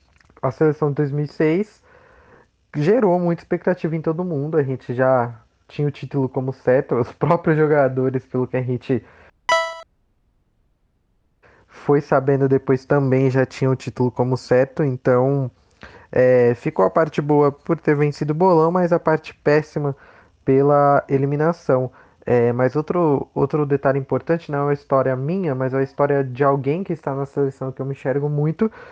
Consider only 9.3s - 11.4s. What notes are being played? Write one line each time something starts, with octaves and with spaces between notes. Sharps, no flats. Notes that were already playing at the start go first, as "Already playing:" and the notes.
E5 B5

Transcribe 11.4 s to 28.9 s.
foi sabendo depois, também já tinham o título como certo, então É, ficou a parte boa por ter vencido o bolão, mas a parte péssima pela eliminação. É, mas outro, outro detalhe importante, não é uma história minha, mas é a história de alguém que está na seleção que eu me enxergo muito,